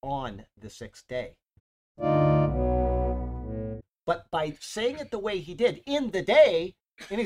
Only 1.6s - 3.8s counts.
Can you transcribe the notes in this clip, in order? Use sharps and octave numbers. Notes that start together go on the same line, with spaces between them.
D2 G2 D3 D#4 F4 D5
B1 B2 F#3 B3
A2